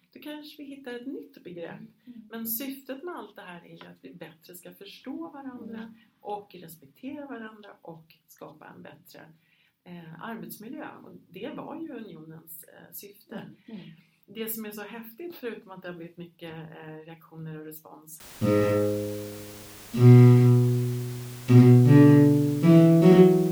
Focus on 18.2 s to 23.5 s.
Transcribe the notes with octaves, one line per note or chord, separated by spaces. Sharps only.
G#2
B2
B2
D3
E3
F#3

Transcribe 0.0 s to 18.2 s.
Då kanske vi hittar ett nytt begrepp. Mm. Men syftet med allt det här är ju att vi bättre ska förstå varandra och respektera varandra och skapa en bättre eh, arbetsmiljö. Och det var ju unionens eh, syfte. Mm. Det som är så häftigt, förutom att det har blivit mycket eh, reaktioner och respons